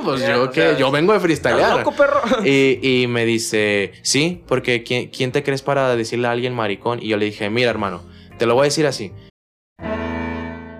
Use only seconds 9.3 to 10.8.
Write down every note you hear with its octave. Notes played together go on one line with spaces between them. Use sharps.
E2 A3